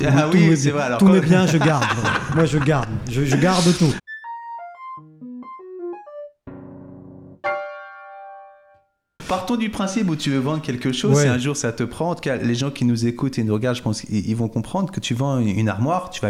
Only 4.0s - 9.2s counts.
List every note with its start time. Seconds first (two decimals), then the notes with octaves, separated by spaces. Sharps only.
4.07 A6
4.24 A#5
4.59 F5
4.75 C6
4.97 D#3
5.21 B3
5.43 C6
5.59 F#4
5.79 F4
5.93 G#5
6.06 D5
6.47 G1 B2 F#3 C#4
7.44 D5 G5 C#6 F6 C7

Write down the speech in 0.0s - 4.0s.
Ah tous oui, c'est vrai, alors mes biens, je garde. moi, je garde. Je, je garde tout.